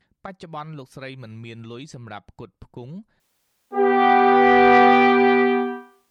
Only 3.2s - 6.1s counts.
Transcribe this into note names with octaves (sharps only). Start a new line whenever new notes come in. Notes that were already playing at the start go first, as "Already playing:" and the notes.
B3 G4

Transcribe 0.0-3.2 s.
បច្ចុប្បន្នលោកស្រីមិនមានលុយសម្រាប់ផ្គត់ផ្គង់